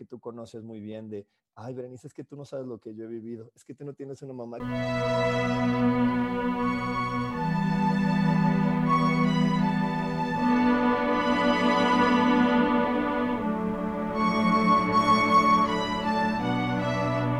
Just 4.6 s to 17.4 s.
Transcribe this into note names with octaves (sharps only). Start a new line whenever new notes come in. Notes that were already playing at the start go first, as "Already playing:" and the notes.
Already playing: B2 F#3 B3
E5
C#6
E3 G3 B3 A5
C#6
B5
A5
A2 F#3 B3 D4
B5
A2 F#3 A3 D4
C#6
C#6
C#6
B5
A5
B2 F#3 B3 D4 F#5
E5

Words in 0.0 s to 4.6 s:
tú conoces muy bien de, ay, Berenice, es que tú no sabes lo que yo he vivido, es que tú no tienes una mamá